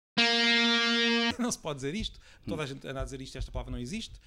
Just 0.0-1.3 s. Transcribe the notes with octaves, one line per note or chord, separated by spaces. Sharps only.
A#3